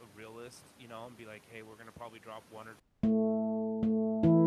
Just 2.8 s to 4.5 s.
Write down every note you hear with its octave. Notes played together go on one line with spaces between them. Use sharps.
A3
A3
E3 E4